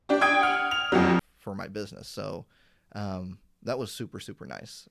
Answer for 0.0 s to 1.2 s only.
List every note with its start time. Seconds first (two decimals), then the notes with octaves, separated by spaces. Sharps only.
0.09 D4 G4
0.21 G5 D#6 G#6 D7
0.41 F#5 F6
0.71 F7
0.92 F2 F3 F#3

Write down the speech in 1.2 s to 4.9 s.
for my business. So um, that was super super nice.